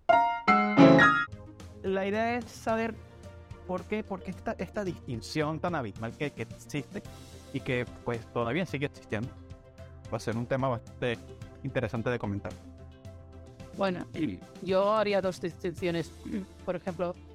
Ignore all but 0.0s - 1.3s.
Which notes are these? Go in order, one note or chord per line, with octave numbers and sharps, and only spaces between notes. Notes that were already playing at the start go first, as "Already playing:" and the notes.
F5 A#5
G#3 F#5 E6 C7
F#2 C#3 E3 A3 C4 E4
D#6 F6 G#6 A#6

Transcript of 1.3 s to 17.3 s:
la idea es saber por qué, por qué esta, esta distinción tan abismal que, que existe y que pues todavía sigue existiendo. Va a ser un tema bastante interesante de comentar. Bueno, yo haría dos distinciones. Por ejemplo,